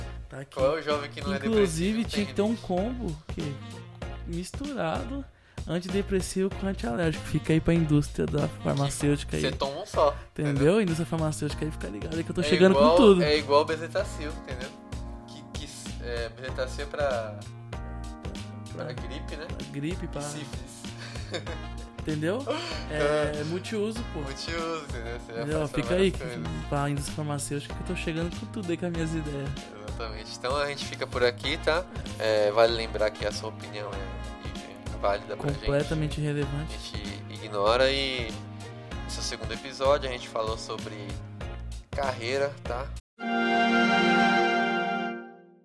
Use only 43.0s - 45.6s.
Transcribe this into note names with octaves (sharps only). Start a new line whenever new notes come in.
F3 G3 A#3 F5 G5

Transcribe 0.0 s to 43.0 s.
Tá aqui. Qual é o jovem que não é Inclusive depressivo? tinha que ter um combo que, misturado antidepressivo com antialérgico. Fica aí pra indústria da farmacêutica aí. Você toma um só. Entendeu? Indústria farmacêutica aí fica ligado aí que eu tô É chegando igual- com tudo. É igual bezetacil, entendeu? Que, que é, bezetacil é pra, pra gripe, né? Pra gripe, pra. Sífilis. Entendeu? É, multiuso, pô. Multiuso, entendeu? Você Entendeu? Fica aí pra indústria farmacêutica que eu tô chegando com tudo aí com as minhas ideias. Exatamente. Então a gente fica por aqui, tá? É, vale lembrar que a sua opinião é, é válida pra gente. Completamente irrelevante. A gente ignora e esse é o segundo episódio, a gente falou sobre carreira, tá?